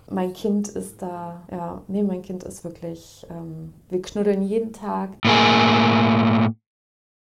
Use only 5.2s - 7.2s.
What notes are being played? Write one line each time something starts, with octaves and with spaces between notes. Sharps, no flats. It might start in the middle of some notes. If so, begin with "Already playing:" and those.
A2 A#3 G#4